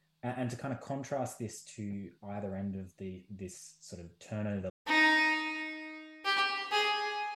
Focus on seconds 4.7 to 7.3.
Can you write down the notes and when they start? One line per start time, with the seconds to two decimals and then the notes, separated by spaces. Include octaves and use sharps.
4.87 D#4
6.25 G4
6.72 G#4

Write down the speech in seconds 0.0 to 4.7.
And, to kind of contrast this to either end of the this sort of turnover